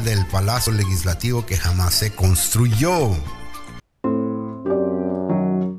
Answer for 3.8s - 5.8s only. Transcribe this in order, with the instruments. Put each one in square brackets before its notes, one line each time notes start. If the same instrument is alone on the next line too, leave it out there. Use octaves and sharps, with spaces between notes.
[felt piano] A2 [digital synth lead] C4
[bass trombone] F#2 [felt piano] G4 D5
[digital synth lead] D#3 [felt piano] F#3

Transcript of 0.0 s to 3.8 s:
del Palacio Legislativo que jamás se construyó.